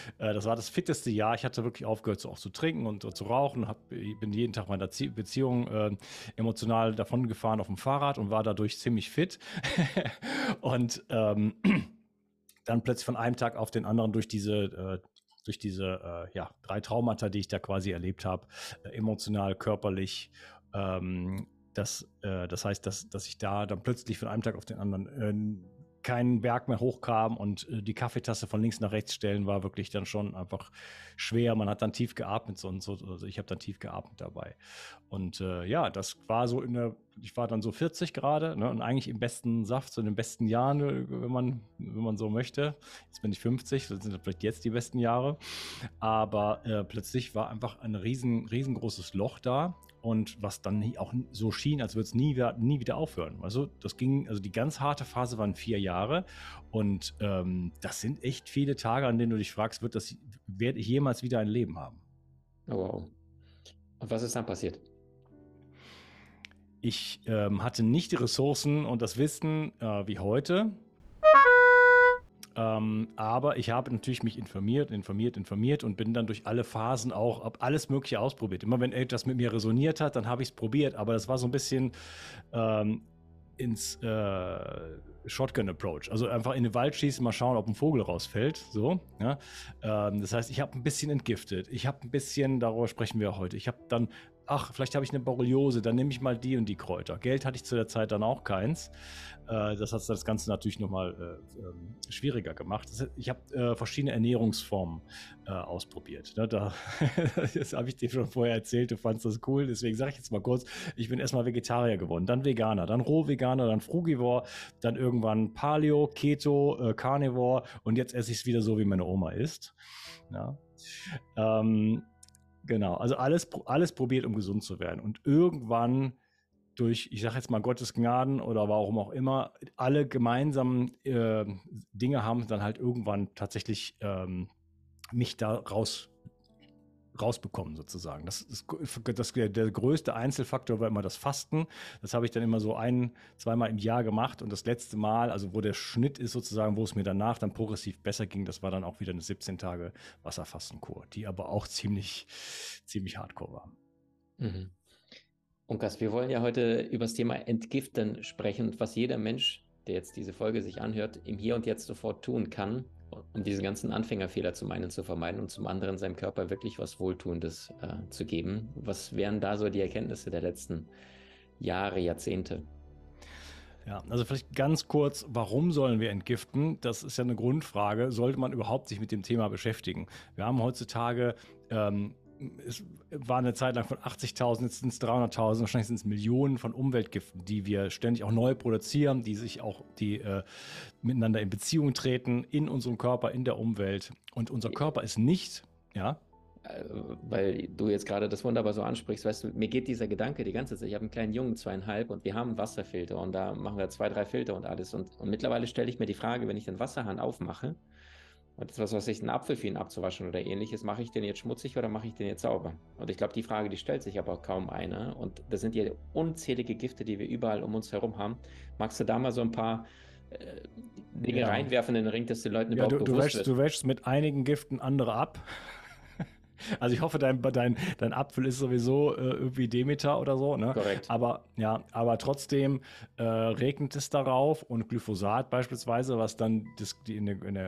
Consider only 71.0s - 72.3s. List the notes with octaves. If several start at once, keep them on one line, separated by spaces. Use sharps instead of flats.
D#5
C#5
B4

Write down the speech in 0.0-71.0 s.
äh, das war das fitteste Jahr. Ich hatte wirklich aufgehört, so auch zu trinken und, und zu rauchen. Hab, bin jeden Tag meiner Beziehung äh, emotional davon gefahren auf dem Fahrrad und war dadurch ziemlich fit. und ähm, dann plötzlich von einem Tag auf den anderen durch diese, äh, durch diese äh, ja, drei Traumata, die ich da quasi erlebt habe, äh, emotional, körperlich, ähm, das, äh, das heißt, dass, dass ich da dann plötzlich von einem Tag auf den anderen äh, keinen Berg mehr hochkam und äh, die Kaffeetasse von links nach rechts stellen war wirklich dann schon einfach schwer. Man hat dann tief geatmet so und so. Also ich habe dann tief geatmet dabei. Und äh, ja, das war so in der, ich war dann so 40 gerade ne, und eigentlich im besten Saft, so in den besten Jahren, äh, wenn man, wenn man so möchte. Jetzt bin ich 50, das sind vielleicht jetzt die besten Jahre. Aber äh, plötzlich war einfach ein riesen, riesengroßes Loch da und was dann auch so schien, als würde es nie, nie wieder aufhören. Also das ging, also die ganz harte Phase waren vier Jahre und ähm, das sind echt viele Tage, an denen du dich fragst, wird das, werde ich jemals wieder ein Leben haben? Oh, wow. Und was ist dann passiert? Ich ähm, hatte nicht die Ressourcen und das Wissen äh, wie heute,